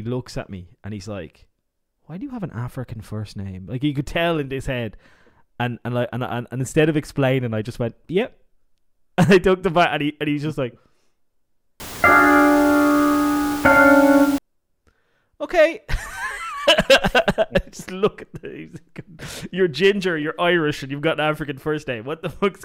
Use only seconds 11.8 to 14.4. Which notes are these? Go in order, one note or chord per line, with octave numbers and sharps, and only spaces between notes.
D4 F#4 G#4 D5 F5
C#4 D4 F5 F#5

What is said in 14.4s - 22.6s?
"Okay." just look at the, you're ginger, you're Irish, and you've got an African first name. What the fuck's